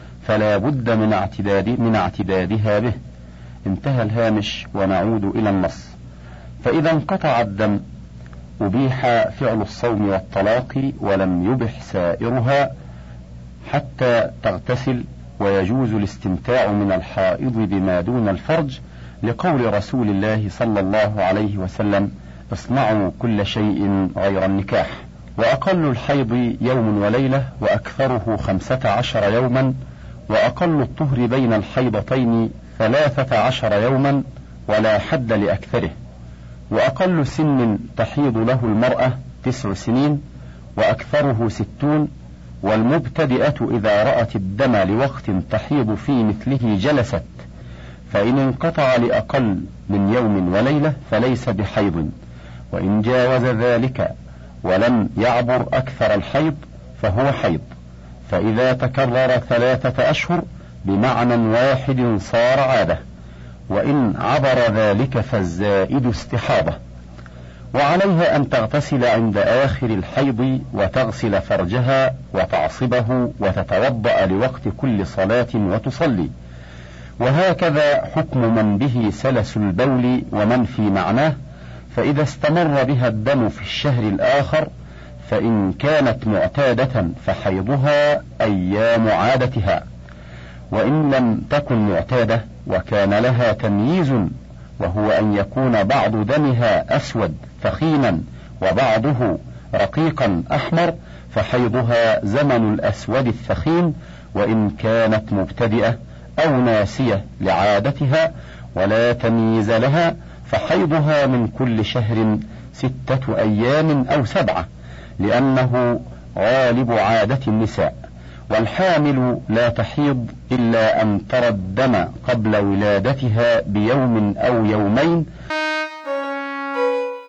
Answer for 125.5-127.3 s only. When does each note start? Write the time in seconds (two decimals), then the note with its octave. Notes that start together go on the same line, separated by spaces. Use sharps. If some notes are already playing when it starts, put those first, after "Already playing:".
Already playing: D#4
126.06 C#4 C#5
126.75 B4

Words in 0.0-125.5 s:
فلا بد من اعتداد من اعتدادها به. انتهى الهامش ونعود إلى النص. فإذا انقطع الدم أبيح فعل الصوم والطلاق ولم يبح سائرها حتى تغتسل ويجوز الاستمتاع من الحائض بما دون الفرج لقول رسول الله صلى الله عليه وسلم اصنعوا كل شيء غير النكاح. وأقل الحيض يوم وليلة وأكثره خمسة عشر يوما وأقل الطهر بين الحيضتين ثلاثة عشر يوما ولا حد لأكثره. وأقل سن تحيض له المرأة تسع سنين وأكثره ستون والمبتدئة إذا رأت الدم لوقت تحيض في مثله جلست. فإن انقطع لأقل من يوم وليلة فليس بحيض وإن جاوز ذلك ولم يعبر أكثر الحيض فهو حيض. فإذا تكرر ثلاثة أشهر بمعنى واحد صار عادة وإن عبر ذلك فالزائد استحاضة. وعليها أن تغتسل عند آخر الحيض وتغسل فرجها وتعصبه وتتوضأ لوقت كل صلاة وتصلي. وهكذا حكم من به سلس البول ومن في معناه فإذا استمر بها الدم في الشهر الآخر فإن كانت معتادة فحيضها أيام عادتها. وإن لم تكن معتادة وكان لها تمييز وهو أن يكون بعض دمها أسود ثخينا وبعضه رقيقا أحمر فحيضها زمن الأسود الثخين وإن كانت مبتدئة أو ناسية لعادتها ولا تمييز لها فحيضها من كل شهر ستة أيام أو سبعة لأنه غالب عادة النساء. والحامل لا تحيض إلا أن ترى الدم قبل ولادتها بيوم أو يومين